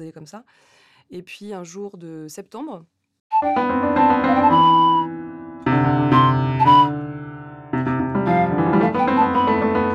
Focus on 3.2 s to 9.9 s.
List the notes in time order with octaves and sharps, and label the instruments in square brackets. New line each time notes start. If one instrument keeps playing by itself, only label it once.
[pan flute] A5
[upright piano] D4 [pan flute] G5
[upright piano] B3
C4
D4
[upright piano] C4 [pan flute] A5
[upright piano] B3
C4
[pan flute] F5
G5
[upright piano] D4
[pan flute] A5
[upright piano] E3 [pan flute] B5
[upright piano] C3
D3
D3
D3
[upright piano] C3 [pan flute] C6
[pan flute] A5
[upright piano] D3 [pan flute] B5
[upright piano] C3
C3
C3
G3
[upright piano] F3 [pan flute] F5
[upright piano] D3
E3
F3
G3
[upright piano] A3 [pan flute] F5
[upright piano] B3
[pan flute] G5
[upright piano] C4
[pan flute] A5
[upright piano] B3
[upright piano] B3 [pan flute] B5
[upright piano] A3
A3
B3